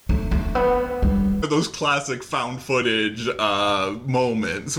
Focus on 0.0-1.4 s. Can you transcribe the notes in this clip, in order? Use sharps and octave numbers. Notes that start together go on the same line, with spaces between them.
A3
A3
B3
G3